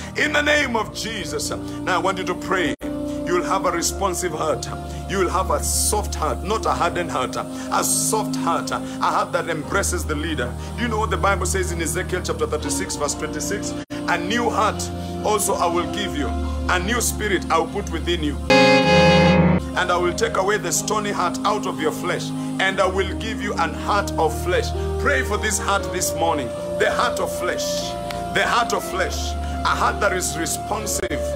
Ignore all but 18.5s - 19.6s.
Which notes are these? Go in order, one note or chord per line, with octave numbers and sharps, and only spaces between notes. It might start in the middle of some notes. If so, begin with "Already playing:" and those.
Already playing: C3 F#3 C#4 G#4 C5
E2 D#3 F#3 G#4 C5